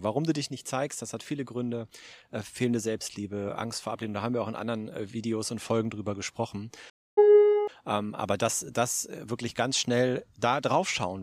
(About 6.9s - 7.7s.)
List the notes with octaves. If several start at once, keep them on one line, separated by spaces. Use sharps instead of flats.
G#4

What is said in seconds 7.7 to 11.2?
Ähm, aber das, das wirklich ganz schnell da drauf schauen.